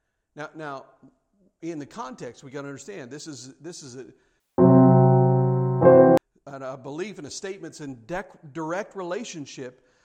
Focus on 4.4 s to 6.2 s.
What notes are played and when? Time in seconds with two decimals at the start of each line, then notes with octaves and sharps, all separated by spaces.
4.58 C3 F#3 C4
5.81 E3 C4 F#4 C5